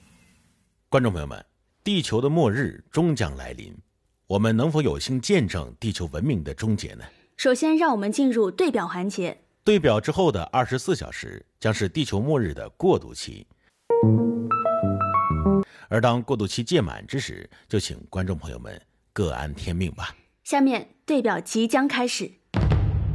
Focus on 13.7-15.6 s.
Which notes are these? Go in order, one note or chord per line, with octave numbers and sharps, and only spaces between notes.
A#4
A2
A#3
E6
E5
G2
E6
C#6
D#2
G3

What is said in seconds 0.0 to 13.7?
观众朋友们，地球的末日终将来临，我们能否有幸见证地球文明的终结呢？首先，让我们进入对表环节。对表之后的二十四小时将是地球末日的过渡期，